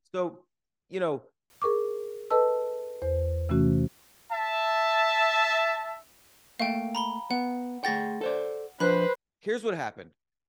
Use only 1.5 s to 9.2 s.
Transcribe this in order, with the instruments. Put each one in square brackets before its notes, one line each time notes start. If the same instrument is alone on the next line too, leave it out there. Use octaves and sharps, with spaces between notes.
[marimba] G#4 A#4 C#6 D6
A4 B4 D#5 A5 E6
E2 C5
C3 E3 A3 C#4 F#4
[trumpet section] E5 A5
[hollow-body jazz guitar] A3 A#3 E5 [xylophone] F5 G5
[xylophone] A#5 B5 G7
[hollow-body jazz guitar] B3 [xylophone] F#5
[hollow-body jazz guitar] A3 G#4 G5 [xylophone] F#5 A6 A#6
[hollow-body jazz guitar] A4 C5 D5
[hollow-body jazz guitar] F3 D4 [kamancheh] B4 C5 [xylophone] B5 F#6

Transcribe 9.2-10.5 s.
here's what happened.